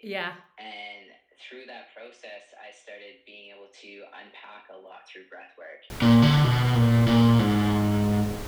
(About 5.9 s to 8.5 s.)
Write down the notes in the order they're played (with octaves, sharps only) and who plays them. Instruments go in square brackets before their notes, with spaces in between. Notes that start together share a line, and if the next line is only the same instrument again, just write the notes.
[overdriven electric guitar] A#2
D3
B2
A#2
A#2
G#2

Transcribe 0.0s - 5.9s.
Yeah. And through that process, I started being able to unpack a lot through breath work.